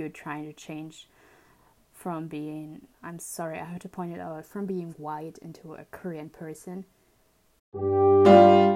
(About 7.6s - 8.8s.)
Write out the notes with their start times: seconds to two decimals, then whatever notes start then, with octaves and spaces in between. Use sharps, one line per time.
7.75 G2 G4
8.25 G3 F4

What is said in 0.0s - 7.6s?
you're trying to change from being, I'm sorry, I have to point it out, from being white into a Korean person.